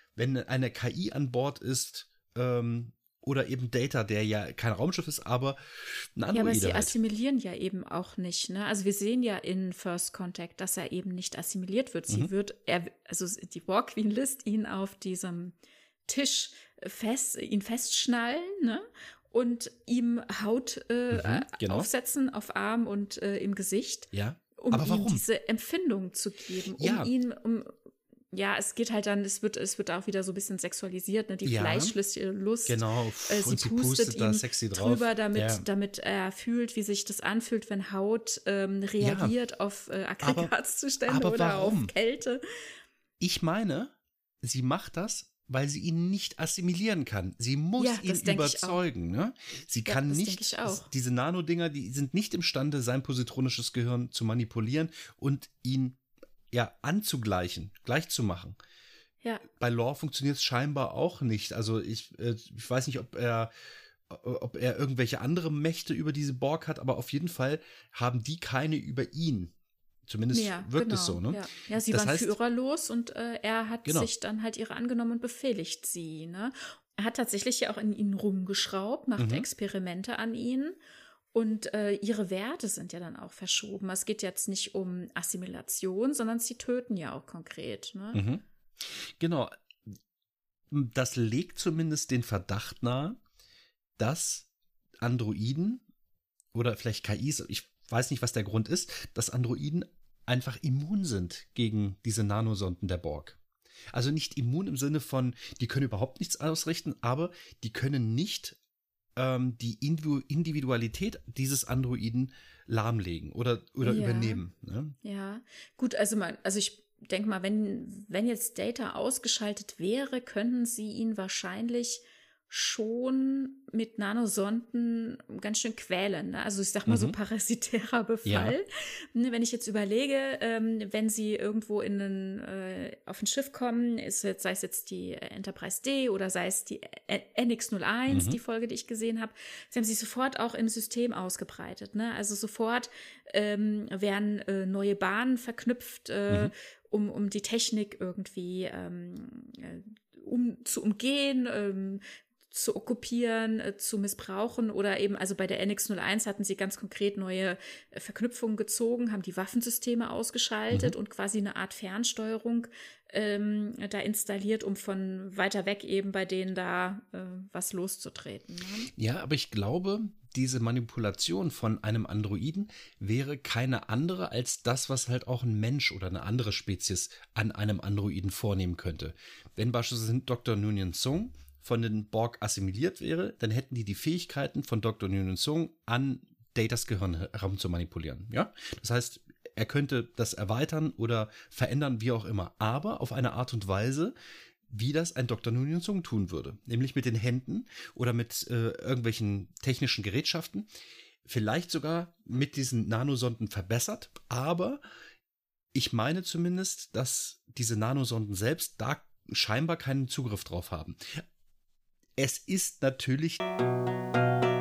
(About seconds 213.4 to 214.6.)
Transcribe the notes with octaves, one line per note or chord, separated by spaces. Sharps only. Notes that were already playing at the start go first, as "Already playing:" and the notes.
Already playing: F#3 D5 E5
B2
F#3
B2 D#5 F5
F#3 D5 E5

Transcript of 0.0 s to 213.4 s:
wenn eine KI an Bord ist, ähm, oder eben Data, der ja kein Raumschiff ist, aber ein Android. Ja, aber sie halt. assimilieren ja eben auch nicht. Ne? Also wir sehen ja in First Contact, dass er eben nicht assimiliert wird. Sie mhm. wird, er, also die War Queen lässt ihn auf diesem Tisch fest, ihn festschnallen, ne? Und ihm Haut äh, mhm, genau. aufsetzen auf Arm und äh, im Gesicht. Ja. Um aber ihm diese Empfindung zu geben, um ja. ihn, um ja, es geht halt dann, es wird, es wird auch wieder so ein bisschen sexualisiert, ne? Die ja, fleischliche Lust. Genau. Äh, sie, sie, pustet, pustet ihm sexy drauf. drüber, damit, ja. damit er fühlt, wie sich das anfühlt, wenn Haut ähm, reagiert ja. auf äh, Aggregatzustände oder warum? auf Kälte. Ich meine, sie macht das, weil sie ihn nicht assimilieren kann. Sie muss ja, ihn überzeugen. Ne? Sie ja, kann nicht, diese Nanodinger, die sind nicht imstande, sein positronisches Gehirn zu manipulieren und ihn ja anzugleichen, gleich zu machen. Ja. Bei Law funktioniert es scheinbar auch nicht. Also ich, äh, ich weiß nicht, ob er ob er irgendwelche andere Mächte über diese Borg hat, aber auf jeden Fall haben die keine über ihn. Zumindest ja, wirkt genau, es so, ne? Ja, ja sie das waren heißt, führerlos und äh, er hat genau. sich dann halt ihre angenommen und befehligt sie, ne? Er hat tatsächlich ja auch in ihnen rumgeschraubt, macht mhm. Experimente an ihnen und äh, ihre Werte sind ja dann auch verschoben. Es geht jetzt nicht um Assimilation, sondern sie töten ja auch konkret. Ne? Mhm. Genau. Das legt zumindest den Verdacht nahe, dass Androiden oder vielleicht KIs, ich weiß nicht, was der Grund ist, dass Androiden einfach immun sind gegen diese Nanosonden der Borg. Also nicht immun im Sinne von, die können überhaupt nichts ausrichten, aber die können nicht ähm, die Individualität dieses Androiden lahmlegen oder, oder ja. übernehmen. Ne? Ja, gut, also man, also ich denke mal, wenn, wenn jetzt Data ausgeschaltet wäre, könnten sie ihn wahrscheinlich schon mit Nanosonden ganz schön quälen. Ne? Also ich sag mal mhm. so parasitärer Befall. Ja. Ne, wenn ich jetzt überlege, ähm, wenn sie irgendwo in einen, äh, auf ein Schiff kommen, ist jetzt, sei es jetzt die Enterprise D oder sei es die NX01, mhm. die Folge, die ich gesehen habe, sie haben sich sofort auch im System ausgebreitet. Ne? Also sofort ähm, werden äh, neue Bahnen verknüpft, äh, mhm. um, um die Technik irgendwie ähm, äh, um zu umgehen, ähm, zu okkupieren, äh, zu missbrauchen oder eben, also bei der NX01 hatten sie ganz konkret neue äh, Verknüpfungen gezogen, haben die Waffensysteme ausgeschaltet mhm. und quasi eine Art Fernsteuerung ähm, da installiert, um von weiter weg eben bei denen da äh, was loszutreten. Ne? Ja, aber ich glaube, diese Manipulation von einem Androiden wäre keine andere als das, was halt auch ein Mensch oder eine andere Spezies an einem Androiden vornehmen könnte. Wenn beispielsweise Dr. Nguyen Sung von den Borg assimiliert wäre, dann hätten die die Fähigkeiten von Dr. Nguyen Sung an Datas Gehirn herum zu manipulieren. Ja, das heißt, er könnte das erweitern oder verändern, wie auch immer, aber auf eine Art und Weise, wie das ein Dr. Nguyen Sung tun würde, nämlich mit den Händen oder mit äh, irgendwelchen technischen Gerätschaften, vielleicht sogar mit diesen Nanosonden verbessert, aber ich meine zumindest, dass diese Nanosonden selbst da scheinbar keinen Zugriff drauf haben. Es ist natürlich